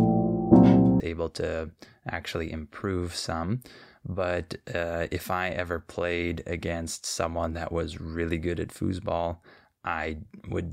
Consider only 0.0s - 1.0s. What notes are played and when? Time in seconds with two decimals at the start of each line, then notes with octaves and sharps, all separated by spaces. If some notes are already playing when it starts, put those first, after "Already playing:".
Already playing: A#1 A2 F3 A3
0.51 C2 A#2 F#3 C4 F4